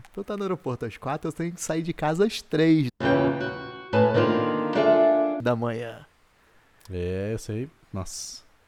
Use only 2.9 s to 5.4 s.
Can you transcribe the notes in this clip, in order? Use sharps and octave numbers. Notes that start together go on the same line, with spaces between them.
D#2 A#2 C#3 E3 G5
F#4
A2 B4 G#5 A5
D3 D#3 A#3 C4 F4
D4 F4 G#4 A4 E5